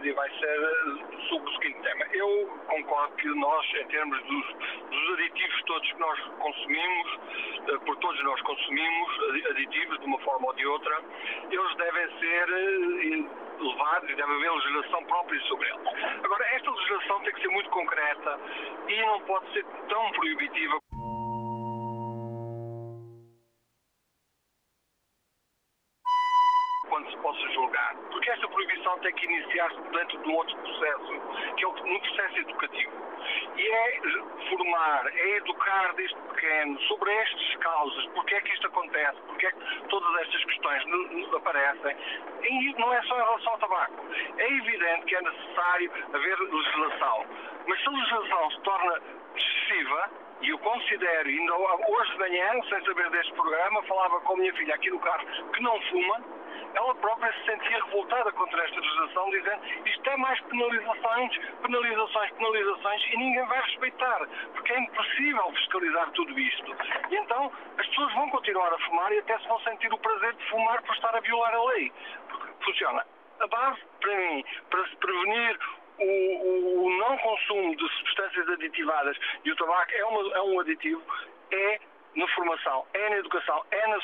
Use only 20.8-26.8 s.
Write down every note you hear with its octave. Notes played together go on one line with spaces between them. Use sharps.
A#2 C#3 A3 A#5
B5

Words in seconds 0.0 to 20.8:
e vai ser sobre o seguinte tema. Eu concordo que nós, em termos dos, dos aditivos todos que nós consumimos, por todos nós consumimos aditivos de uma forma ou de outra, eles devem ser levados e deve haver legislação própria sobre eles. Agora, esta legislação tem que ser muito concreta e não pode ser tão proibitiva